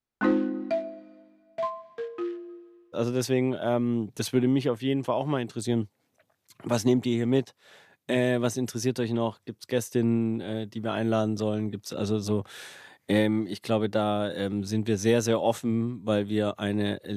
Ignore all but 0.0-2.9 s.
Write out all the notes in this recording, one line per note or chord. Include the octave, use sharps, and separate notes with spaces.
G#3 C4 D#4 F4 C5
E5
E5 C6
A#4
F4